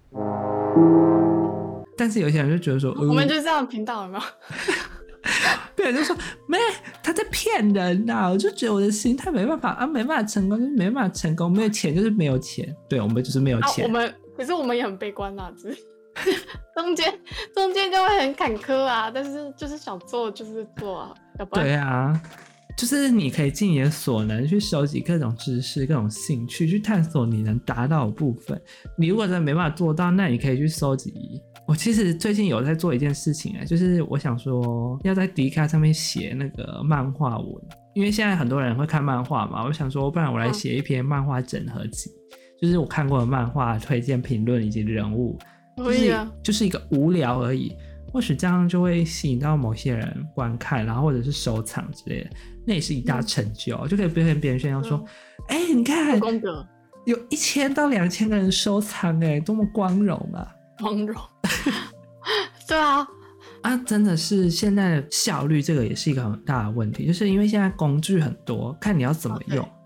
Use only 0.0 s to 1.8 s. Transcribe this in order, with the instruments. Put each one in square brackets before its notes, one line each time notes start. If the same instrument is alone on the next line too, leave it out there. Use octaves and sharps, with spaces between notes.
[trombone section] G#2 C3
[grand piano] E3